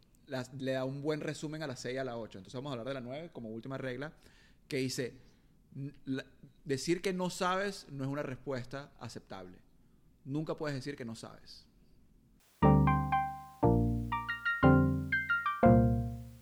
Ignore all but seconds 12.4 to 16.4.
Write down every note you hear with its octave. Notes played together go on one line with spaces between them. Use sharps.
D2 D3 G3 C4 A#5 D6
G5 C6
G5 C6
A#1 A#2 A#3 D4
A#5 D6
F6 A#6
F6 A#6
F2 D3 G3 C4 C6 F6
G6 C7
F6 A#6
D6 G6
C2 A#2 A#3 C5 F5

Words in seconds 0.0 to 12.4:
la- le da un buen resumen a la 6 y a la 8. Entonces vamos a hablar de la 9 como última regla que dice la- decir que no sabes no es una respuesta aceptable. Nunca puedes decir que no sabes.